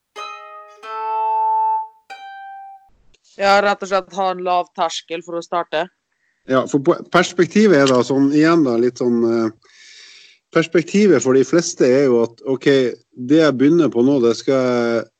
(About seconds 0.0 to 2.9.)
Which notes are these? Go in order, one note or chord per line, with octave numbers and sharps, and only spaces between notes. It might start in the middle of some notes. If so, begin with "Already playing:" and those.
G#4 D#5 D#6 E6
A3 A4
G5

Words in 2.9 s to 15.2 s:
Ja, rett og slett ha en lav terskel for å starte? Ja, for perspektivet er da sånn, igjen da, litt sånn uh, perspektivet for de fleste er jo at OK, det jeg begynner på nå, det skal jeg